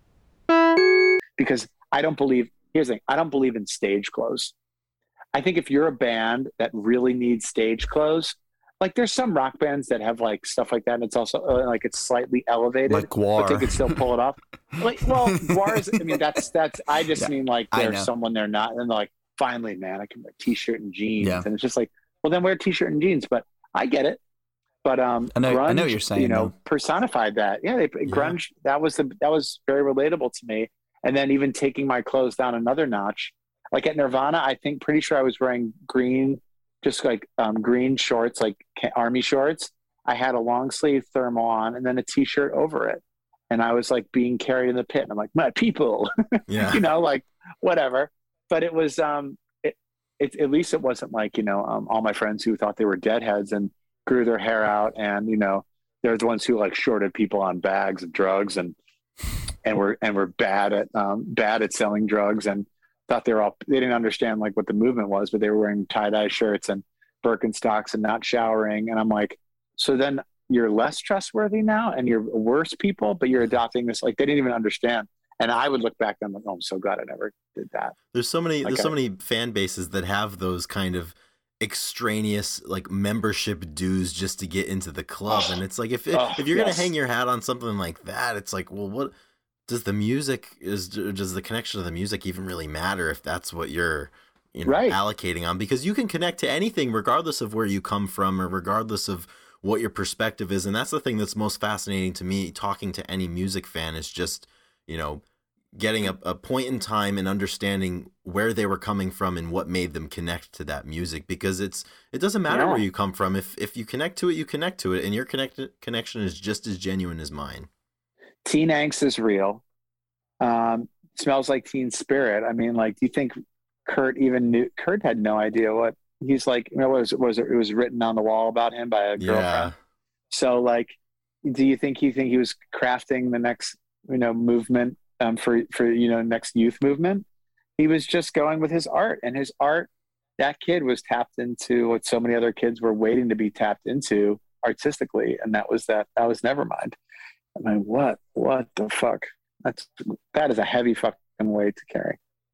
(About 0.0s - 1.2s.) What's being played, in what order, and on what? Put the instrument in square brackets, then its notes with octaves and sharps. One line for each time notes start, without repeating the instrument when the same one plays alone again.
[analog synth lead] E4
[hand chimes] F#4 G#4 G#6 [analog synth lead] C#7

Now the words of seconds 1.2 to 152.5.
because I don't believe here's the thing, I don't believe in stage clothes. I think if you're a band that really needs stage clothes, like there's some rock bands that have like stuff like that and it's also uh, like it's slightly elevated Like but they could still pull it off. Like, well, Gwar's, I mean, that's, that's, I just mean like there's someone they're not. And they're like, finally, man, I can wear t shirt and jeans. Yeah. And it's just like, well, then wear t shirt and jeans. But I get it. But, um, I know- I know what you're saying, You know, though. personified that. Yeah. They, grunge, that was the, that was very relatable to me. And then even taking my clothes down another notch, like at Nirvana, I think pretty sure I was wearing green, just like um, green shorts, like army shorts. I had a long sleeve thermal on and then a t shirt over it. And I was like being carried in the pit. And I'm like, my people, Yeah. you know, like whatever. But it was, um, it, it, at least it wasn't like, you know, um, all my friends who thought they were deadheads and grew their hair out. And, you know, they're the ones who like shorted people on bags of drugs and, and were, and were bad at, um, bad at selling drugs and thought they were all, they didn't understand like what the movement was, but they were wearing tie dye shirts and Birkenstocks and not showering. And I'm like, so then you're less trustworthy now and you're worse people, but you're mm-hmm. adopting this. Like they didn't even understand. And I would look back and I'm like, oh, I'm so glad I never did that. There's so many there's Okay. so many fan bases that have those kind of extraneous like membership dues just to get into the club oh. and it's like if if, Oh, if you're gonna hang your hat on something like that it's like well what does the music is does the connection of the music even really matter if that's what you're you know Right. allocating on? Because you can connect to anything regardless of where you come from or regardless of what your perspective is. And that's the thing that's most fascinating to me talking to any music fan is just you know getting a, a point in time and understanding where they were coming from and what made them connect to that music. Because it's it doesn't matter Yeah. where you come from. If if you connect to it you connect to it. And your connect connection is just as genuine as mine Teen angst is real. Um, smells like teen spirit. I mean, like, do you think Kurt even knew? Kurt had no idea what he's like. You know, was was it was written on the wall about him by a girlfriend. yeah So, like, do you think he think he was crafting the next you know movement um, for for you know next youth movement? He was just going with his art, and his art. That kid was tapped into what so many other kids were waiting to be tapped into artistically, and that was that. That was Nevermind. I mean, what what the fuck? That's that is a heavy fucking weight to carry.